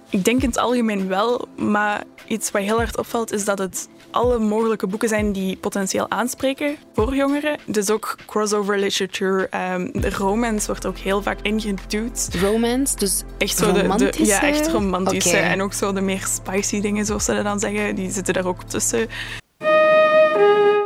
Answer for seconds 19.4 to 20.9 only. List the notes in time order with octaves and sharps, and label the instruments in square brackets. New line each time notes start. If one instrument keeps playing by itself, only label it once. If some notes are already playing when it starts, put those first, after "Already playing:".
[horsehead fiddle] D#5
G#4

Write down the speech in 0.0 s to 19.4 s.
Ik denk in het algemeen wel, maar iets wat heel hard opvalt is dat het alle mogelijke boeken zijn die potentieel aanspreken voor jongeren. Dus ook crossover literature, ehm, de romance wordt ook heel vaak ingeduwd. Romance, dus Echt zo de, de, romantische? ja, echt romantische. En ook zo de meer spicy dingen, zoals ze dat dan zeggen, die zitten daar ook tussen.